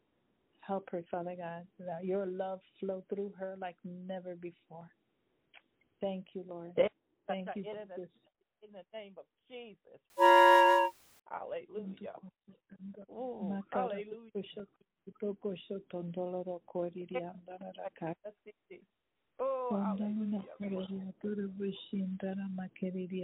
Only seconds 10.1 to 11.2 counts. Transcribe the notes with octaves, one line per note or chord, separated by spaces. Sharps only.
F4 C#5 A#5 B5